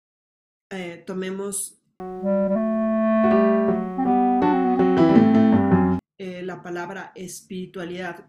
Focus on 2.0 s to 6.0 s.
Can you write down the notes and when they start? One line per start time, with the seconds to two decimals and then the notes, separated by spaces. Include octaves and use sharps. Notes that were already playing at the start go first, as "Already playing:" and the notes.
Already playing: F#3 F#4
2.19 G3
2.48 G3
2.56 A3
3.24 F#4
3.30 G3 G4
3.68 F#3 F#4
3.98 C4
4.05 G3 B3 G4
4.41 F#3 D4 F#4
4.53 C4
4.65 B3
4.76 F#3 C4 F#4
4.97 E3 E4
5.09 G3
5.15 A2 A3
5.34 A2 A3
5.52 G2 G3
5.71 F#2 F#3